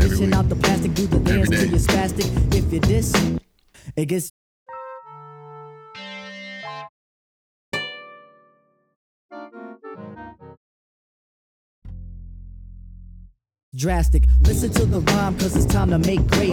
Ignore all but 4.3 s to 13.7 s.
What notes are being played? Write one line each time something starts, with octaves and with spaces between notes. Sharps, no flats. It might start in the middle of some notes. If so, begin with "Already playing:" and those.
C5 A#5 E6
D3 A4
G3 C4
D3 E5 G#5 C6
D5
A3 D4 D#4 F#4 D5 F5
A3 A#3 C4 F4 F#4 A#4
C#4 D4 G4 A4
G#2 B2 D#3 F#3 G#3
C#2 G2 A#3 D#4
F2 B2 D#3 F#3
F1 F2